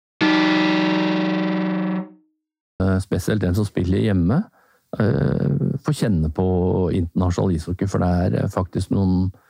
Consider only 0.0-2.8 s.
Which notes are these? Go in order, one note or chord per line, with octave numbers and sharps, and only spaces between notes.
F#3 D#4 G4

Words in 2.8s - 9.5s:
spesielt den som spiller hjemme, får kjenne på internasjonal ishockey. For det er faktisk noen